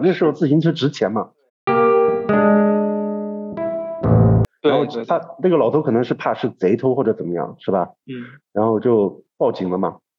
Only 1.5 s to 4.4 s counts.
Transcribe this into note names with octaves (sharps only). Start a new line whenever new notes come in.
A#3 G4
G#3 D4
E4
A1 D#2 C3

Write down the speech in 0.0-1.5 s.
那时候自行车值钱嘛。